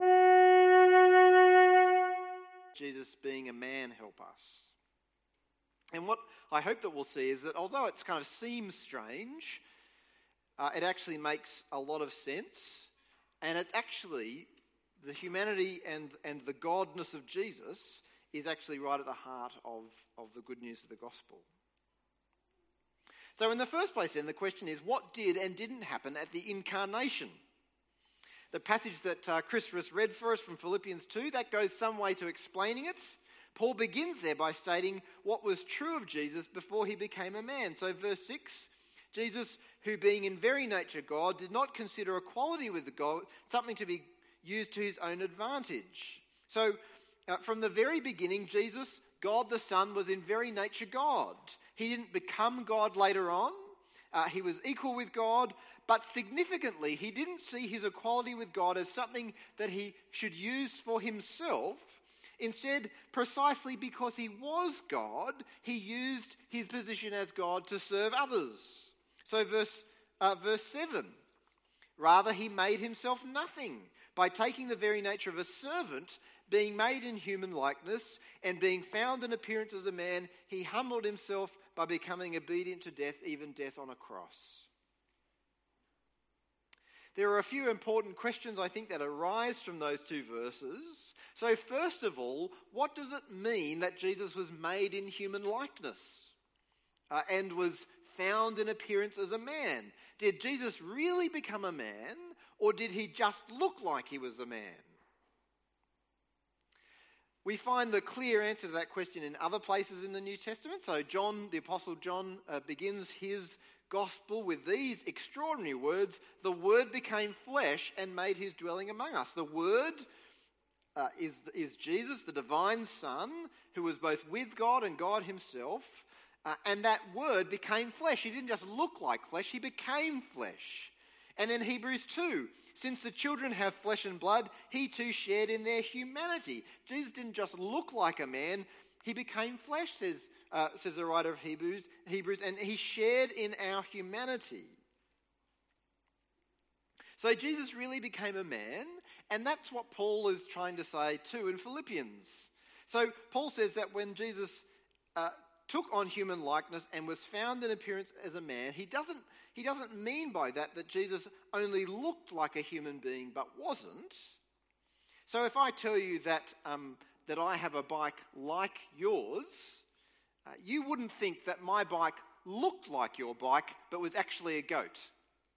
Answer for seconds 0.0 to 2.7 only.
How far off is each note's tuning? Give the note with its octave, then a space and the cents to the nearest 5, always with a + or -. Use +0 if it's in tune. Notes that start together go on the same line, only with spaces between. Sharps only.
F#4 -15